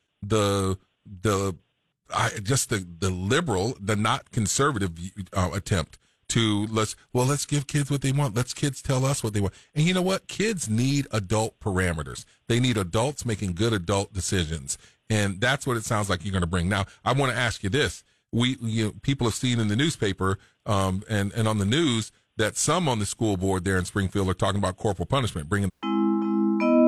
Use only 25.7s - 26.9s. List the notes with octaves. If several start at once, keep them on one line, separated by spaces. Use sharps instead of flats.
G#3 C4 E4
G#3 C4 E4
B3 E4 D#5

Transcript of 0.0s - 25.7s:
the the I, just the the liberal the not conservative uh, attempt to let's well let's give kids what they want. Let's kids tell us what they want. And you know what? Kids need adult parameters. They need adults making good adult decisions. And that's what it sounds like you're going to bring. Now i want to ask you this. We you know, people have seen in the newspaper um, and and on the news that some on the school board there in springfield are talking about corporal punishment bringing